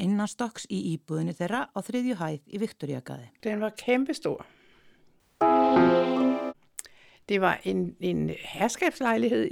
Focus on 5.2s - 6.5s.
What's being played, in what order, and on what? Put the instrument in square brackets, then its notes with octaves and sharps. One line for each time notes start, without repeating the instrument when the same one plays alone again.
[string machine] C4 [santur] E4 G#4 F#5
[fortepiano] F3
[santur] D5 D6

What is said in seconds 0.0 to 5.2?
innanstokks i íbúðinni þeirra á þriðju hæð i Viktoriagade? Den var kæmpestor.